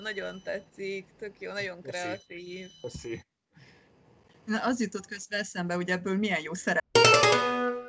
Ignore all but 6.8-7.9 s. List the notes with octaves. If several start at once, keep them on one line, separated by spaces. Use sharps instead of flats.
A#4
A4
D5
G#4
B3